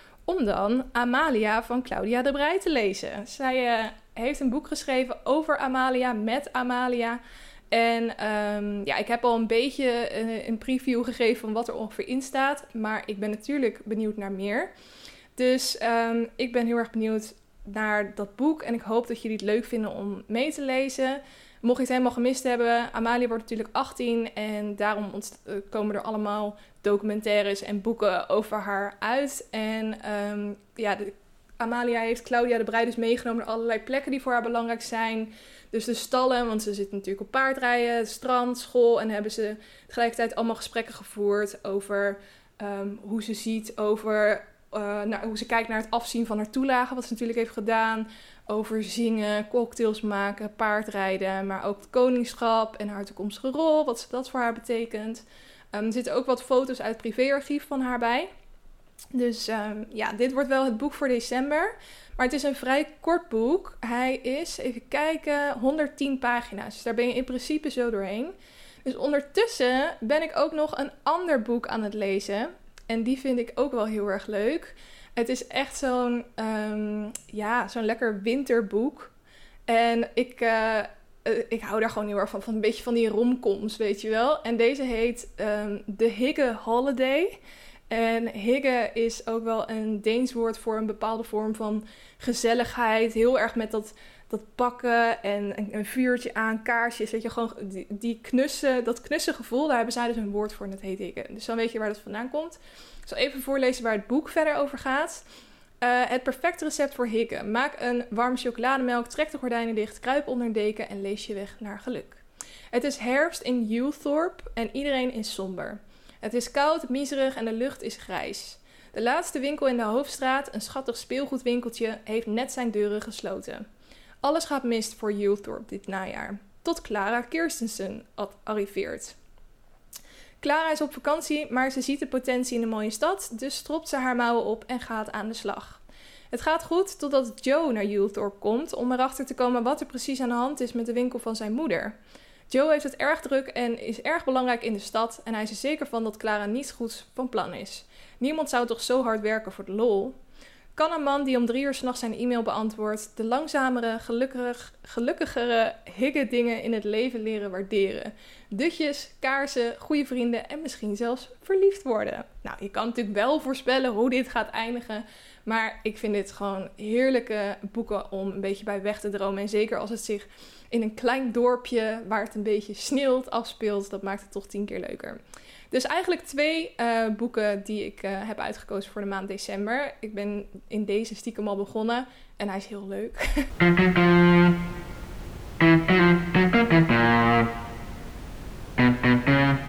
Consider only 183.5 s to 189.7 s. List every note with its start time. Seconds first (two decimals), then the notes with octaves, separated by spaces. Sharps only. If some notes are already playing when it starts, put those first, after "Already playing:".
183.61 F3
183.79 F#3
183.97 F3
185.62 E3
185.90 F#3
185.99 F3
186.36 F#3
186.54 A#3
186.72 E3
186.90 A#2
188.79 B2
189.04 B2
189.28 C#3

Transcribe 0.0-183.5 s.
Om dan Amalia van Claudia de Brij te lezen. Zij uh, heeft een boek geschreven over Amalia, met Amalia. En um, ja, ik heb al een beetje uh, een preview gegeven van wat er ongeveer in staat. Maar ik ben natuurlijk benieuwd naar meer. Dus um, ik ben heel erg benieuwd naar dat boek. En ik hoop dat jullie het leuk vinden om mee te lezen. Mocht je het helemaal gemist hebben, Amalia wordt natuurlijk 18 en daarom eh, komen er allemaal documentaires en boeken over haar uit. En um, ja, Amalia heeft Claudia de Breij dus meegenomen naar allerlei plekken die voor haar belangrijk zijn. Dus de stallen, want ze zit natuurlijk op paardrijden, strand, school. En hebben ze tegelijkertijd allemaal gesprekken gevoerd over um, hoe ze ziet, over naar, hoe ze kijkt naar het afzien van haar toelagen, wat ze natuurlijk heeft gedaan. Over zingen, cocktails maken, paardrijden, maar ook het koningschap en haar toekomstige rol, wat dat voor haar betekent. Um, er zitten ook wat foto's uit het privéarchief van haar bij. Dus um, ja, dit wordt wel het boek voor december. Maar het is een vrij kort boek. Hij is, even kijken, 110 pagina's. Dus daar ben je in principe zo doorheen. Dus ondertussen ben ik ook nog een ander boek aan het lezen. En die vind ik ook wel heel erg leuk. Het is echt zo'n um, ja, zo'n lekker winterboek. En ik, uh, ik hou daar gewoon heel erg van. Van een beetje van die romcoms, weet je wel. En deze heet um, The Higge Holiday. En higge is ook wel een Deens woord voor een bepaalde vorm van gezelligheid. Heel erg met dat, dat pakken en een, vuurtje aan, kaarsjes. Weet je, gewoon die, die knusse, dat knusse gevoel, daar hebben zij dus een woord voor en dat heet higge. Dus dan weet je waar dat vandaan komt. Ik zal even voorlezen waar het boek verder over gaat. Uh, het perfecte recept voor higge. Maak een warme chocolademelk, trek de gordijnen dicht, kruip onder een deken en lees je weg naar geluk. Het is herfst in Youthorpe en iedereen is somber. Het is koud, miserig en de lucht is grijs. De laatste winkel in de hoofdstraat, een schattig speelgoedwinkeltje, heeft net zijn deuren gesloten. Alles gaat mis voor Youthorpe dit najaar. Tot Clara Kirstensen arriveert. Clara is op vakantie, maar ze ziet de potentie in de mooie stad, dus stropt ze haar mouwen op en gaat aan de slag. Het gaat goed totdat Joe naar Youthorpe komt om erachter te komen wat er precies aan de hand is met de winkel van zijn moeder. Joe heeft het erg druk en is erg belangrijk in de stad en hij is er zeker van dat Clara niets goeds van plan is. Niemand zou toch zo hard werken voor de lol? Kan een man die om drie uur s'nachts zijn e-mail beantwoordt de langzamere, gelukkig, gelukkigere, higge dingen in het leven leren waarderen? Dutjes, kaarsen, goede vrienden en misschien zelfs verliefd worden. Nou, je kan natuurlijk wel voorspellen hoe dit gaat eindigen. Maar ik vind dit gewoon heerlijke boeken om een beetje bij weg te dromen. En zeker als het zich in een klein dorpje waar het een beetje sneeuwt afspeelt, dat maakt het toch tien keer leuker. Dus eigenlijk twee uh, boeken die ik uh, heb uitgekozen voor de maand december. Ik ben in deze stiekem al begonnen en hij is heel leuk.